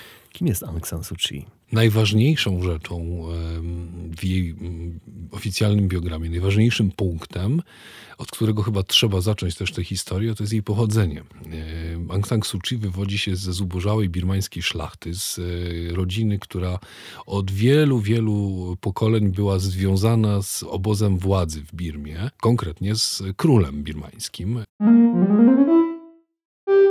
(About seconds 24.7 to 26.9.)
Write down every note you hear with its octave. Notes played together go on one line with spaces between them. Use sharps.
G#3
A#3
F3
G3
G#3
A#3
C4
C#4
E4
G4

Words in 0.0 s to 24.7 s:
Kim jest Aung San Suu Kyi? Najważniejszą rzeczą w jej oficjalnym biogramie, najważniejszym punktem, od którego chyba trzeba zacząć też tę historię, to jest jej pochodzenie. Aung San Suu Kyi wywodzi się ze zubożałej birmańskiej szlachty, z e, rodziny, która od wielu, wielu pokoleń była związana z obozem władzy w Birmie, konkretnie z królem birmańskim.